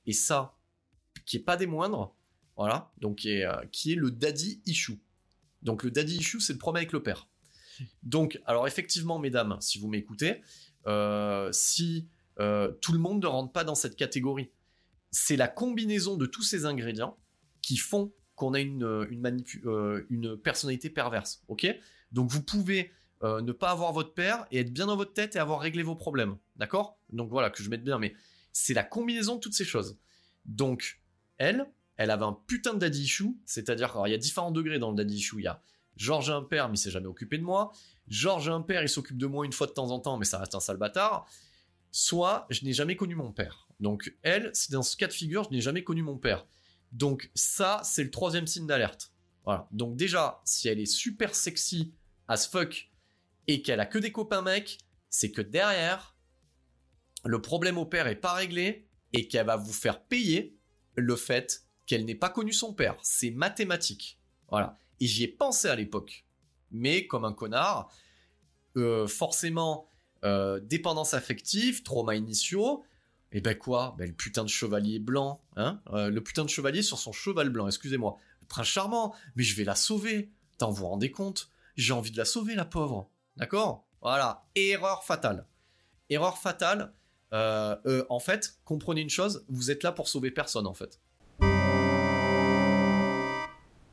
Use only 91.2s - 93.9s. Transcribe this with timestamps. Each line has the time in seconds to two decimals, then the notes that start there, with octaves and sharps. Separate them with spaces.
91.41 F#2 C3 G3 C#4 D#4 B5 D6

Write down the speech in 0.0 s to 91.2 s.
et ça, qui est pas des moindres, voilà, donc qui est, euh, le daddy issue. Donc le daddy issue, c'est le problème avec le père. Donc, alors effectivement, mesdames, si vous m'écoutez, euh, si euh, tout le monde ne rentre pas dans cette catégorie, c'est la combinaison de tous ces ingrédients qui font qu'on a une, euh, euh, une personnalité perverse. Ok? Donc vous pouvez euh, ne pas avoir votre père et être bien dans votre tête et avoir réglé vos problèmes. D'accord? Donc voilà, que je mette bien, mais c'est la combinaison de toutes ces choses. Donc, elle, elle avait un putain de daddy issue, c'est-à-dire, il y a différents degrés dans le daddy issue. Il y a Georges a un père, mais il s'est jamais occupé de moi. Georges a un père, il s'occupe de moi une fois de temps en temps, mais ça reste un sale bâtard. Soit, je n'ai jamais connu mon père. Donc, elle, c'est dans ce cas de figure, je n'ai jamais connu mon père. Donc ça, c'est le troisième signe d'alerte. Voilà. Donc déjà, si elle est super sexy as fuck et qu'elle a que des copains mecs, c'est que derrière, le problème au père est pas réglé et qu'elle va vous faire payer le fait qu'elle n'ait pas connu son père. C'est mathématique. Voilà. Et j'y ai pensé à l'époque. Mais comme un connard, euh, forcément, euh, dépendance affective, trauma initiaux, et ben quoi? Ben le putain de chevalier blanc, hein? Euh, Le putain de chevalier sur son cheval blanc, excusez-moi. Le prince charmant, mais je vais la sauver. T'en vous rendez compte? J'ai envie de la sauver, la pauvre. D'accord? Voilà. Erreur fatale. Erreur fatale. Euh, euh, en fait, comprenez une chose, vous êtes là pour sauver personne, en fait.